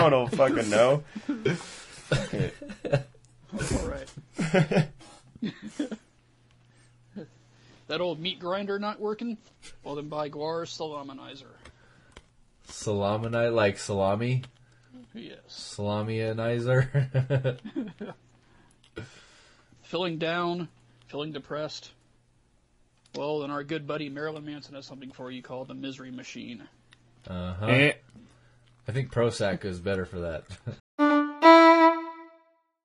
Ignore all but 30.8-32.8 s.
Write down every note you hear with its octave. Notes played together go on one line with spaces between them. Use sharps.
D4
E4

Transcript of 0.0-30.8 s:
one will fucking know. All right. That old meat grinder not working? Well, then buy GWAR Salaminizer. Salami, like salami? Yes. Salamianizer? Feeling down, feeling depressed. Well, then our good buddy Marilyn Manson has something for you called the Misery Machine. Uh huh. Eh. I think Prozac is better for that.